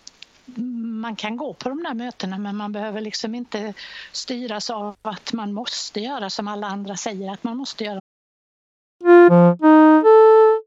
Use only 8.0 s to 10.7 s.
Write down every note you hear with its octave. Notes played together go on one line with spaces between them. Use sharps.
F4
F3
D#4
A4